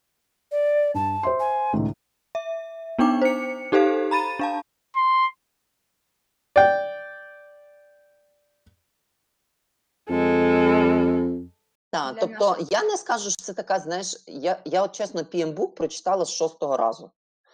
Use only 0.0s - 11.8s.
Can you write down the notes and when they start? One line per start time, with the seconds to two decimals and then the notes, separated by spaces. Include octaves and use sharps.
0.51 D5
0.94 G2 A5
1.23 C5 E5 C6
1.39 G#5
1.73 C#2 A2 D#3
2.35 E5
2.99 B3 D4 D#4 G5 D6
3.22 C5 C#7
3.72 D#4 G4 A4 C5 F5
4.11 A#5 B5 A6 D#7
4.39 D4 F5 A5
4.96 C6
6.56 D5 G5
10.09 F2 G#3 A4